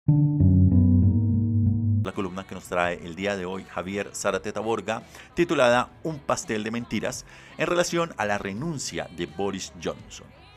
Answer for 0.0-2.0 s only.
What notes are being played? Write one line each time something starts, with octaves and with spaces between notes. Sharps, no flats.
D3 D4
F#2 C#4
F#2 B3
G#2 A#3
G#2
G#2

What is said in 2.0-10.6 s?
la columna que nos trae el día de hoy Javier Zarateta Borga, titulada Un pastel de mentiras, en relación a la renuncia de Boris Johnson.